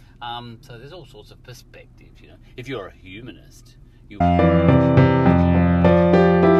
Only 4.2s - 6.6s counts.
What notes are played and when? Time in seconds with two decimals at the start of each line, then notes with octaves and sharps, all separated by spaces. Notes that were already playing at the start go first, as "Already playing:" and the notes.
Already playing: F2 F5
4.39 E3 D5
4.68 C3 D5
4.97 C3
5.26 F2
5.55 F3
5.84 F3 D5
6.13 F3 G4
6.43 E4 G4